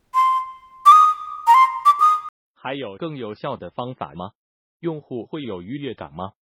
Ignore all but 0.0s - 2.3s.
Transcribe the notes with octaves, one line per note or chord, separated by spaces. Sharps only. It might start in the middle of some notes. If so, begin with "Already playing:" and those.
C6
D6
D#6
A#5
C6
D6
D#6